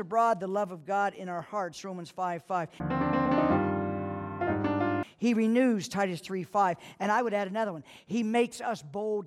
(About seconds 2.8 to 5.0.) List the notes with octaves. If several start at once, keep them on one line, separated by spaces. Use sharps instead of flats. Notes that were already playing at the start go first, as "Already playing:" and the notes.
Already playing: D#2 D3 F3
C4
D4
C4
C4
D4
D#4
G2 D#3 G3 F4
F4
G#2 G3 D#4
D4
F4